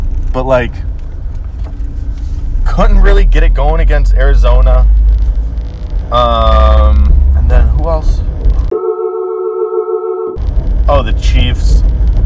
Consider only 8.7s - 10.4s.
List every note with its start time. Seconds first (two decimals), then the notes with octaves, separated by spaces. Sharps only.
8.71 F#4 A4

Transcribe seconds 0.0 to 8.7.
but like, couldn't really get it going against Arizona. Um, and then who else?